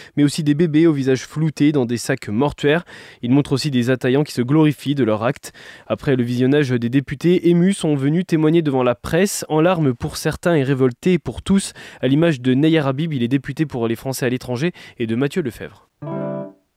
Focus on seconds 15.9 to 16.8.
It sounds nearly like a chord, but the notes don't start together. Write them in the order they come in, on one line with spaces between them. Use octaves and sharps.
D3 E4 G3 C4 D4